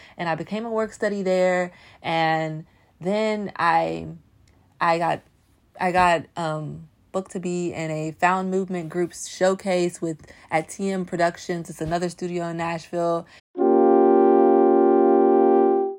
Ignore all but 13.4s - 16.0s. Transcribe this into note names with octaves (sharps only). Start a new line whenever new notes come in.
A#3 C#4 F4 G4